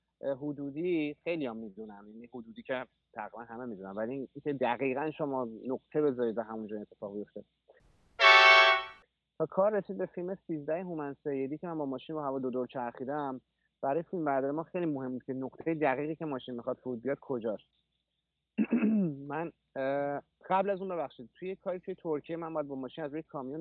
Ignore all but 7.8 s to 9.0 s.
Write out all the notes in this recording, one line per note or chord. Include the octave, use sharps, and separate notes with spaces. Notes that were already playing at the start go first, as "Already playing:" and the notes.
F#4 G4 A4 C#5 E5 C#6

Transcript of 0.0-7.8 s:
حدودی خیلی هم می‌دونن یعنی حدودی که تقریبا همه می‌دونن. ولی اینکه دقیقا شما نقطه بذارید و همونجا اتفاق بیفته.